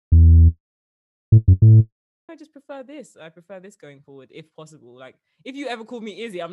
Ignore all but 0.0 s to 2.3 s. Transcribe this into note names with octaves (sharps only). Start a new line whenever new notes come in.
E2
A2
F#2
A2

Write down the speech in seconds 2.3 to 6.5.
I just prefer this. I prefer this going forward, if possible." Like if you ever called me Izzy, I'm